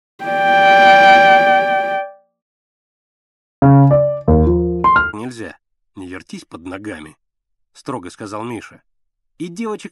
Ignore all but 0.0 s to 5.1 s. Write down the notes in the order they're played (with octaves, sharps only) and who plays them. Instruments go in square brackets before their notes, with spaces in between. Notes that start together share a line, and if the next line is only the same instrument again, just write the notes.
[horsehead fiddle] D5 G5
[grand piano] C#3
D5
D#2
F3
C6
F6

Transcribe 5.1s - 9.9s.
нельзя. Не вертись под ногами»,— строго сказал Миша. «И девочек